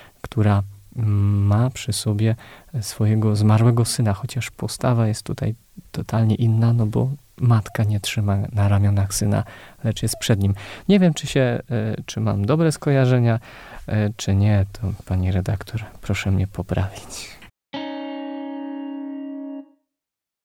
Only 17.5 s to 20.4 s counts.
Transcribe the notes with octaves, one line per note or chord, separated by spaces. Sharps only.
C#4 D#4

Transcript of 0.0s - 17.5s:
która ma przy sobie swojego zmarłego syna, chociaż postawa jest tutaj totalnie inna, no bo matka nie trzyma na ramionach syna, lecz jest przed nim. Nie wiem, czy się, e, czy mam dobre skojarzenia, e, czy nie, to pani redaktor, proszę mnie poprawić.